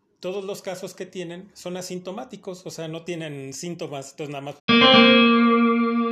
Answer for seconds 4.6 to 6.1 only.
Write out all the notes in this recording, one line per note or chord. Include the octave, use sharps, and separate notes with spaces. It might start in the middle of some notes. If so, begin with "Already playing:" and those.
A#3
C4
A#3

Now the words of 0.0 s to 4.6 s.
todos los casos que tienen son asintomáticos, o sea, no tienen síntomas, entonces nada más,